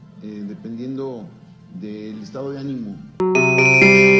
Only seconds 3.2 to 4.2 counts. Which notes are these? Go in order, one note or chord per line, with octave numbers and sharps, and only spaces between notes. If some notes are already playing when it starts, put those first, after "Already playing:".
Already playing: F#3
C3 D#7
C3 D7
D#7
D7
G3 C7
D7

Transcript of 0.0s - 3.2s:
eh, dependiendo del estado de ánimo